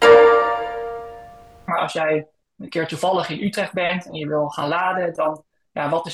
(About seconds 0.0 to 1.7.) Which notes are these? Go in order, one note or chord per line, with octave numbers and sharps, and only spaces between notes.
A#3 A#4 D5